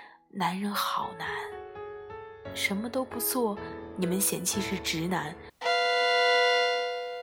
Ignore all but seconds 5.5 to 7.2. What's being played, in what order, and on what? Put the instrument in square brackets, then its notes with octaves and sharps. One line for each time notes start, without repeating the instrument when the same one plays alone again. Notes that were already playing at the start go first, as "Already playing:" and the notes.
[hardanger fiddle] B4 F5